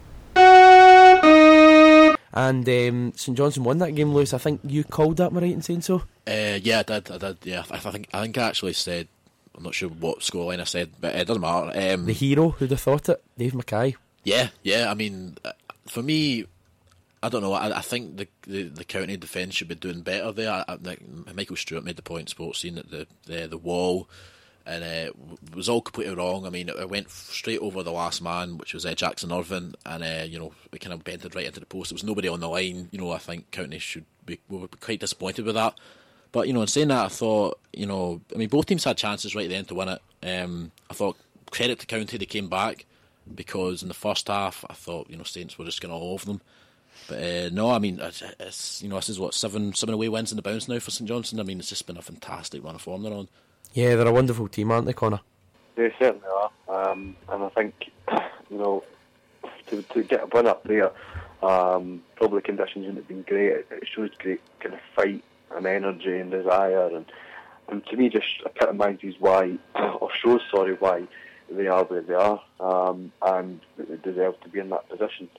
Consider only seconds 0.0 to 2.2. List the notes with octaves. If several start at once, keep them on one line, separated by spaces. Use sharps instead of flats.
F#4
D#4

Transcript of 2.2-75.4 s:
And um, St Johnstone won that game, Lewis. I think you called that, am I right in saying so? Uh, yeah, I did. I did. Yeah, I, I think I think I actually said. I'm not sure what scoreline I said, but it doesn't matter. Um, The hero, who'd have thought it? Dave Mackay. Yeah, yeah. I mean, uh, for me, I don't know. I, I think the, the the county defence should be doing better there. I, I think Michael Stewart made the point. Sports scene that the the the wall and uh, was all completely wrong. I mean, it went straight over the last man, which was uh, Jackson Irvine, and uh, you know it kind of bended right into the post. There was nobody on the line. You know, I think county should be we were quite disappointed with that. But you know, in saying that, I thought you know, I mean, both teams had chances right at the end to win it. Um, I thought credit to County, they came back because in the first half, I thought you know Saints were just going to all over them. But uh, no, I mean, it's, it's you know this is what seven seven away wins in the bounce now for St Johnstone. I mean, it's just been a fantastic run of form they're on. Yeah, they're a wonderful team, aren't they, Connor? They certainly are, um, and I think you know to, to get a win up there, um, probably conditions wouldn't have been great. It, it shows great kind of fight and energy and desire, and and to me just epitomises why or shows sorry why they are where they are, um, and they deserve to be in that position.